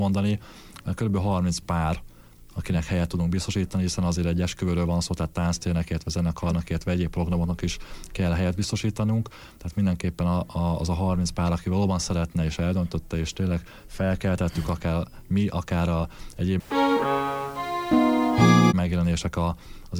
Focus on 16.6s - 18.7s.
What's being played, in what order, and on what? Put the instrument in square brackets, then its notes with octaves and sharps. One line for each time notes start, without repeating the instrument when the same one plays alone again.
[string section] C#4 A#4
C#3
F4
[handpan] B3 D#4
[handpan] A#2 F3 [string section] G#4 D6